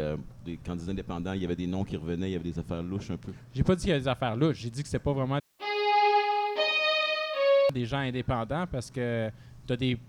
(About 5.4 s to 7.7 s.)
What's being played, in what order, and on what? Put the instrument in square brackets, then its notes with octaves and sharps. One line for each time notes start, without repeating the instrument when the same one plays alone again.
[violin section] G#4
D#5
C#5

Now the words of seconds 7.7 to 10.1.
des gens indépendants parce que tu as des,